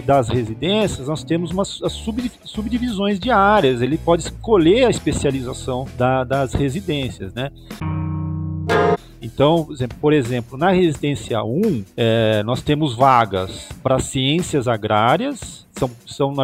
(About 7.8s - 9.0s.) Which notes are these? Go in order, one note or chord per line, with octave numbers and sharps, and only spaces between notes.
F#2 D#3
D3 F3 A#3 G#4 A#4 F5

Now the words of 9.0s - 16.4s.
Então, por exemplo, na residência 1, é, nós temos vagas para ciências agrárias, são, são, na